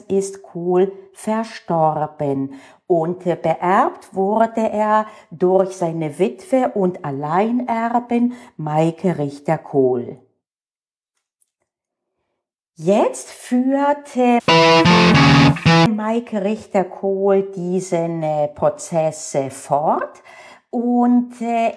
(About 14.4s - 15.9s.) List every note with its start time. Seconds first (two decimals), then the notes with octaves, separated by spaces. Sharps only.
14.49 E4 B4
14.85 F3 A3
15.14 D#2 C#3
15.66 E3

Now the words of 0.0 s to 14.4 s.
ist Kohl verstorben. Und beerbt wurde er durch seine Witwe und Alleinerben Maike Richter-Kohl. Jetzt führte